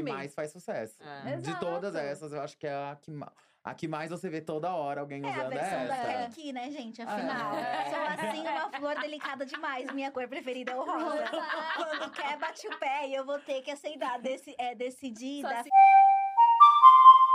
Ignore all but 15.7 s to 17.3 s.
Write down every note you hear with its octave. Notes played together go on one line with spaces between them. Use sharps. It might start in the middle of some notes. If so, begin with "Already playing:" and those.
G5
A#5
D6
C6
C6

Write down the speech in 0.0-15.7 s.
que mais faz sucesso. É. De Exato. todas essas, eu acho que é a que, ma- a que mais você vê toda hora alguém É a usando versão da essa. Kelly Key, né, gente? Afinal. É. Sou assim, uma flor delicada demais. Minha cor preferida é o rosa. Quando quer, bate o pé e eu vou ter que aceitar, deci é, decidida, assim